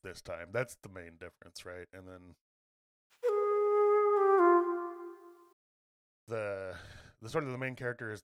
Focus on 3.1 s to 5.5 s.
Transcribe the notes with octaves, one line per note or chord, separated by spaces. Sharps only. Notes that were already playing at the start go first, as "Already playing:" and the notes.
B4
G#4
G4
F4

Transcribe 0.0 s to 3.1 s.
this time. That's the main difference, right? And then